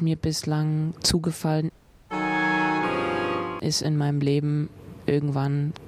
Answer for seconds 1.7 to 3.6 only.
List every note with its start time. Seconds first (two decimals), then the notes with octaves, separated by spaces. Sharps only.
2.11 D#3 F#3 A4 G#5
2.80 G2 B2 F3 C#4 G#4